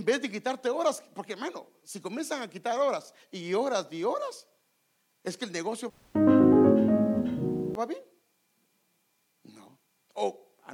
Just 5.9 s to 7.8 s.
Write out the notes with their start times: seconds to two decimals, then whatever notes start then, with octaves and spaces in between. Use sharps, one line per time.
6.15 G#2 D#4
6.27 C4
6.40 D#3 F#3 F#4
6.52 G#4
6.64 A2 C#5
6.88 G#3 D#5
7.14 E2
7.37 D#3 F#3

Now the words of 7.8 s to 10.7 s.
va bien. O a